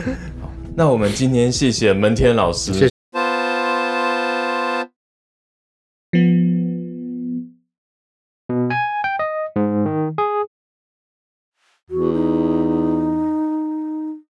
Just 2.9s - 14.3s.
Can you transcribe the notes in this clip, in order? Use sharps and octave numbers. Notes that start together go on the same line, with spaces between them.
B3 F4 C5 A5
F3 B3
B2
G#5
G5
D#5
G#2
D#3
G#4
E2 F#4
D#4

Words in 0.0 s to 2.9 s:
那我们今天谢谢门天老师